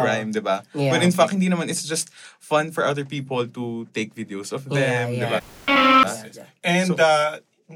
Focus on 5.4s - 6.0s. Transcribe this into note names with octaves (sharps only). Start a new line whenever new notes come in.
C#4
C4